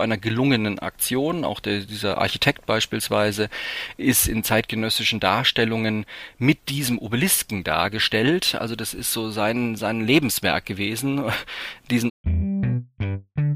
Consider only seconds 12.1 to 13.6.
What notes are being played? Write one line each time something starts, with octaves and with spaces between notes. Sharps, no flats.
E2 G3
B2
G2
D3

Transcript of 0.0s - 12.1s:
einer gelungenen Aktion. Auch der, dieser Architekt beispielsweise ist in zeitgenössischen Darstellungen mit diesem Obelisken dargestellt. Also das ist so sein, sein Lebenswerk gewesen, diesen